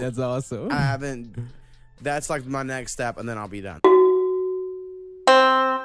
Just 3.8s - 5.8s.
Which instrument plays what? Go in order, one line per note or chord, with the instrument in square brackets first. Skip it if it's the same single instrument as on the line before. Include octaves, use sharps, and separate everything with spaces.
[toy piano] F#4
[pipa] C4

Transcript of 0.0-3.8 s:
That's awesome. I haven't. That's like my next step, and then I'll be done.